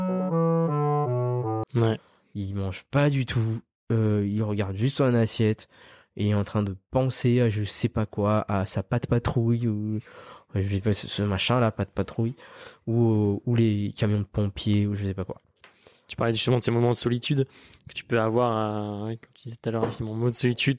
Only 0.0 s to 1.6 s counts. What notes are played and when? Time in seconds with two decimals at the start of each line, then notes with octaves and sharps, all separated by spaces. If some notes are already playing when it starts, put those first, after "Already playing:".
Already playing: F#3
0.09 B2
0.19 D3
0.30 E3
0.68 D3
1.06 B2
1.43 A2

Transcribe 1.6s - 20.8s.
Ouais. Il mange pas du tout. Euh, il regarde juste son assiette et est en train de penser à je sais pas quoi, à sa patte patrouille ou je sais pas ce machin là, patte patrouille ou ou les camions de pompiers ou je sais pas quoi. Tu parlais justement de ces moments de solitude que tu peux avoir, euh, comme tu disais tout à l'heure, effectivement, moment de solitude,